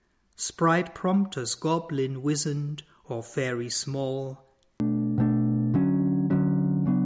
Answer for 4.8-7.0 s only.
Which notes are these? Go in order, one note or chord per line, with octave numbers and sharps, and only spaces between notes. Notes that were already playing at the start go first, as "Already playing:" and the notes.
Already playing: B2 A3 D4
B2 A3 D4
D3 F#3 C#4
D3 F#3 C#4
C#3 F#3 B3 D4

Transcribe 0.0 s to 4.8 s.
sprite prompters goblin wizened or fairy small,